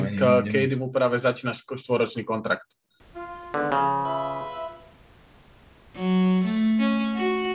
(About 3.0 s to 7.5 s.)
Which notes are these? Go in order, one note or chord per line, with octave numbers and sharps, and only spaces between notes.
F4
D3 D#3 G#3 B3
C#3 F3
F4 B4 E5
F#3
A3
C#4
F#4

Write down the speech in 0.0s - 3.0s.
Kedy mu práve začína štvoročný kontrakt,